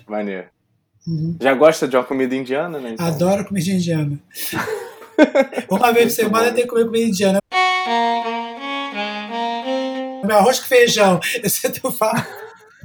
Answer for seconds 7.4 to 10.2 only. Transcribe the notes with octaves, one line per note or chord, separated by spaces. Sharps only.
F#4
A#3
A#3
C#4
G#3
A#3
C4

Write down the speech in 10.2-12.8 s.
Meu arroz com feijão. Esse é teu fato.